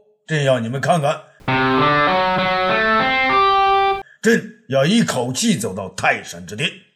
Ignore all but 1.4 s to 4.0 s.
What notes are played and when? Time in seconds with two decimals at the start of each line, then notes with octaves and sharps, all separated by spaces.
1.48 C3
1.78 D3
2.08 F#3
2.38 F#3
2.69 A3
3.00 C4
3.29 G4